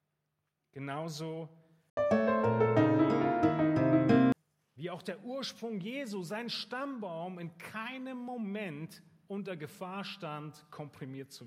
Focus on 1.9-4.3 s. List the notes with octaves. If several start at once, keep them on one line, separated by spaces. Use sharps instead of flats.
D5
A3 C#5
C5
A#2 A#4
A4
C#3 D#4
E4
A#3
F4
D#3 E4
D#4
C3 E4
E4
A#3 C4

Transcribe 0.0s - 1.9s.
Genauso